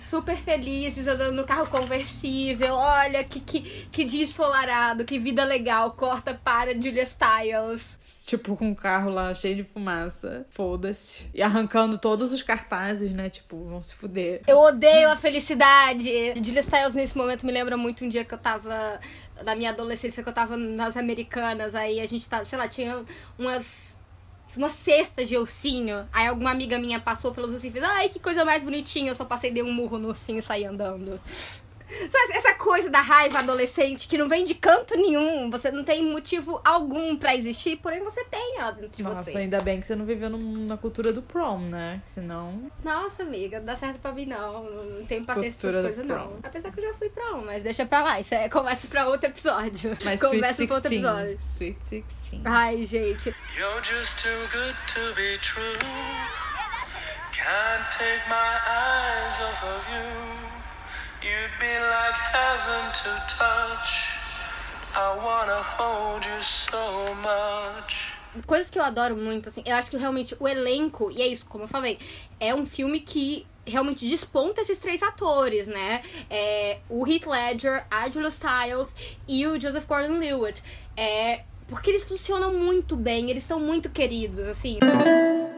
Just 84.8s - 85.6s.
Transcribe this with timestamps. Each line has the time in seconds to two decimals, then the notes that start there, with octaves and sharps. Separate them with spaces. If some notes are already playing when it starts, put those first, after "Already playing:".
84.82 C4
84.88 D4
84.94 B2
85.00 D4
85.06 E4